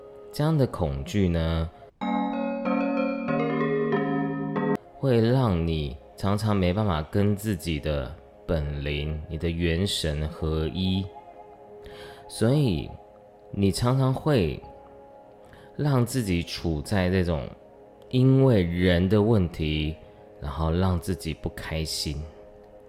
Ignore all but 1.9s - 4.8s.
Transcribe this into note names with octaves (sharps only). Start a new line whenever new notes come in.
G3 A#3 C#4 G#5
C#5
G3 A#3 C#4 C5
C#5
C5
D#3 A#3 C#4 C#5
A#4
G4
G#4
D#3 G#3 C#4 G4
D#3 G3 A#3 C#4 G#4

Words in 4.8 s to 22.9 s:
会让你常常没办法跟自己的本灵、你的元神合一，所以你常常会。让自己处在这种因为人的问题，然后让自己不开心。